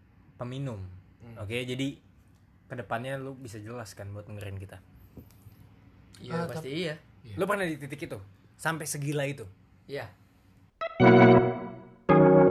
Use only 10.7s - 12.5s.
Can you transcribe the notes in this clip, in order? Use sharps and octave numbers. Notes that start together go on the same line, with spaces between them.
E5
B2 F#3 A#3 E4 F#5
D#3 F#3 C#4 G#4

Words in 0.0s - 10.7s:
peminum. Oke, jadi ke depannya lu bisa jelaskan buat dengerin kita. iya Ah, pasti iya Lu pernah di titik itu? Sampai segila itu? iya